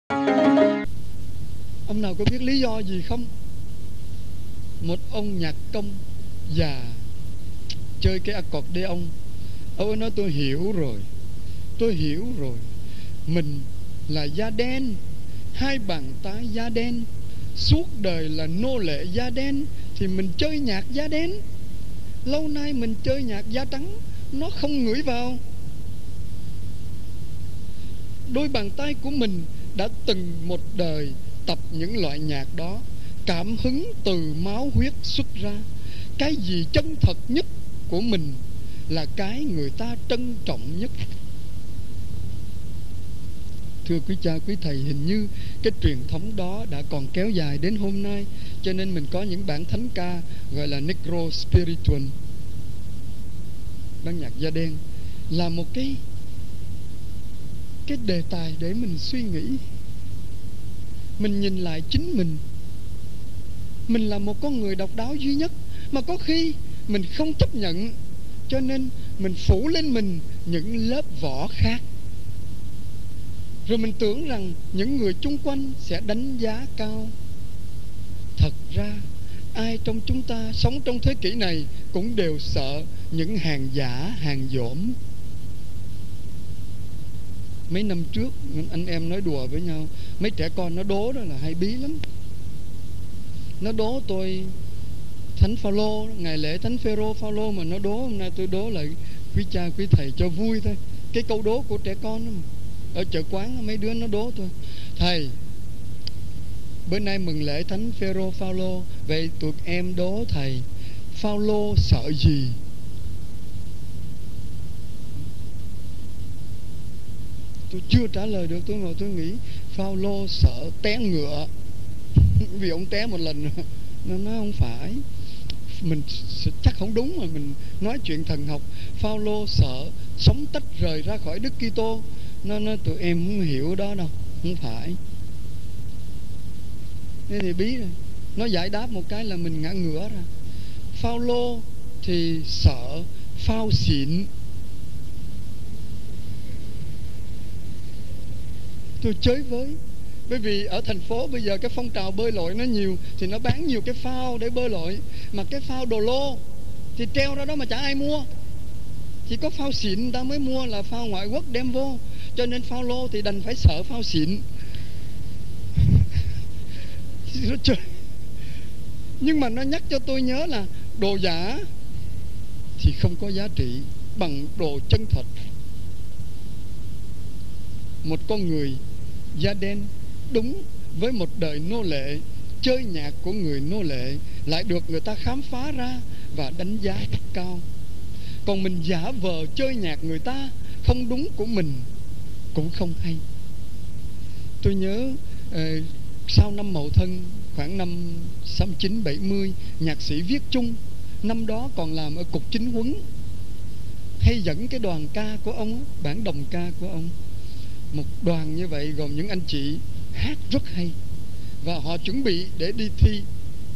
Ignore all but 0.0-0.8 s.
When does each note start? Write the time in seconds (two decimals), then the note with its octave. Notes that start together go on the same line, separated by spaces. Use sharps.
0.10 C#3 C#4
0.27 G#3 C4
0.38 D#4
0.44 C#3 C#4
0.57 G#3 D#4